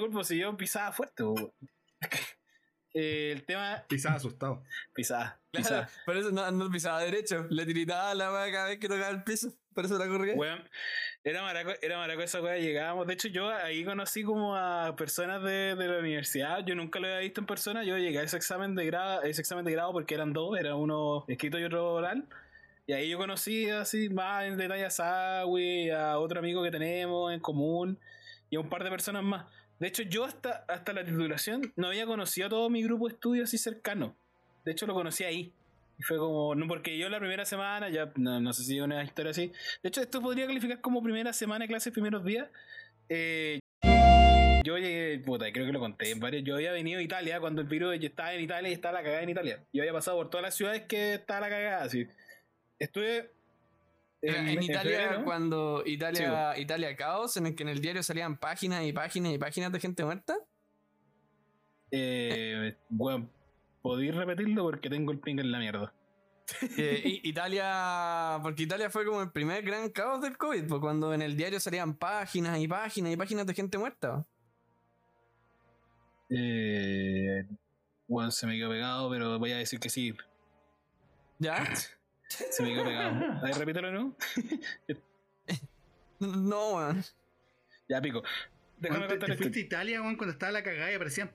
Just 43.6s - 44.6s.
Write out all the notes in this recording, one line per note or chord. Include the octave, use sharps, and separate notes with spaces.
C2 G3 A#3 E4 F5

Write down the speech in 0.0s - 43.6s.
mi culpa, si yo pisaba fuerte, weón. Eh, el tema, Quizás asustado. pisaba, Claro, pisaba. por eso no, no pisaba derecho. Le tiritaba la weá cada vez que tocaba el piso. Por eso la corría. Era maraco, era maraco esa weá, llegábamos. De hecho, yo ahí conocí como a personas de, de la universidad. Yo nunca lo había visto en persona. Yo llegué a ese examen de grado, a ese examen de grado porque eran dos, era uno escrito y otro oral. Y ahí yo conocí así más en detalle a Sawi, a otro amigo que tenemos en común y a un par de personas más. De hecho, yo hasta, hasta la titulación no había conocido a todo mi grupo de estudio así cercano. De hecho, lo conocí ahí. Y fue como, no, porque yo la primera semana, ya no, no sé si una historia así. De hecho, esto podría calificar como primera semana de clases, primeros días. Eh,